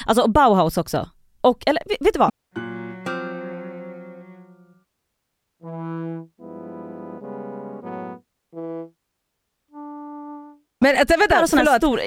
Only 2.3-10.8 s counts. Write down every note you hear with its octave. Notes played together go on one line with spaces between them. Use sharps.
A#2 F#3 F#6
F3 C4 D6 F6
E3
G2 F3 G#3 B3 E4
C#3 G3 G#3 B3 C#4
F#2 A2 F#3 G#3 B3
E3
D4